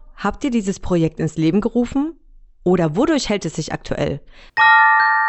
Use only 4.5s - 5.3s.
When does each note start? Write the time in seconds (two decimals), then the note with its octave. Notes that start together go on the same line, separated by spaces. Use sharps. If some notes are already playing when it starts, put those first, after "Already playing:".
4.57 A5 D6 F6 A#6
4.78 A6
5.00 G6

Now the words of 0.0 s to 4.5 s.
habt ihr dieses Projekt ins Leben gerufen? Oder wodurch hält es sich aktuell?